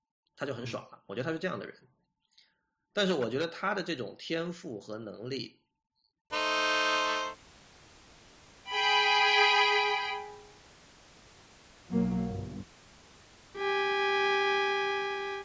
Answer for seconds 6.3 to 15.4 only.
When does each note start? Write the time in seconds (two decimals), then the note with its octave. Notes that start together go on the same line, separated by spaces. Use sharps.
6.33 A3 D#4 C5
8.70 G#4 G5 B5
11.91 B1 F#3 A#3
12.29 G1 G2
13.57 G4 G#5